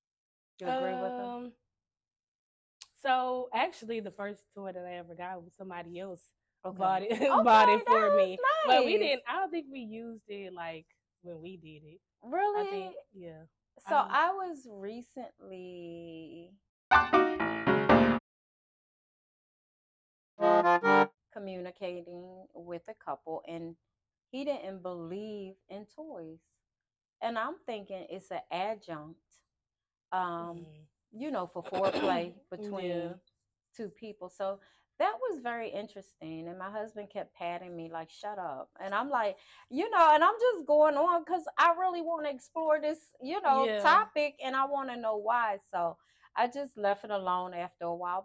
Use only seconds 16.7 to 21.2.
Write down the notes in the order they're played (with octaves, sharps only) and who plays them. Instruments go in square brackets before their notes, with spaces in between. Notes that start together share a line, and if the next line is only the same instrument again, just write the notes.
[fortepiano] F#5 G5 A5 C6 D6 F#6
D#4 F4 F#4 D6
A1
C#3 F#3 G#3
G#1 D2 A#2 D4 G4 C5
[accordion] F3 G#3
F3 F4
D3 G3 A#4